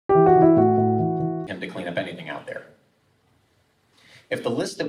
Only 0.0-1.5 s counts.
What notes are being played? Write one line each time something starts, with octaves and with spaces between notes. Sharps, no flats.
G4
E3
F#4
E3
E4
A2 F#4
A2
E3
E3